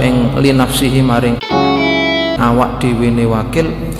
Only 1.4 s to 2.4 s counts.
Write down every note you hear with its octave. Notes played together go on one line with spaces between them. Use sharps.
A4
C#2 C#3 F#3 C#4 F#4
E4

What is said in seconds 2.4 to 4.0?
awak dhewe wakil